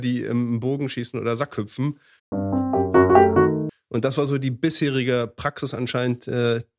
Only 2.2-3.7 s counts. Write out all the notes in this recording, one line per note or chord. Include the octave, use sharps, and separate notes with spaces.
G2
C4
F#2 G4
F#2 F#4
F#4
A3 G4
D#3 F#4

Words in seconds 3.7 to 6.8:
Und das war so die bisherige Praxis anscheinend, äh,